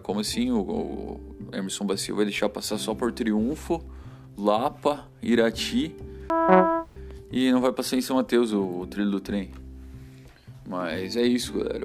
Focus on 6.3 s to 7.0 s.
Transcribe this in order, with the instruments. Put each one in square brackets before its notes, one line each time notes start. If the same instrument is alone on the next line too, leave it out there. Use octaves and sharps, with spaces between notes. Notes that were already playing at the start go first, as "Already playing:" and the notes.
Already playing: [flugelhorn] E4
[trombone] F#3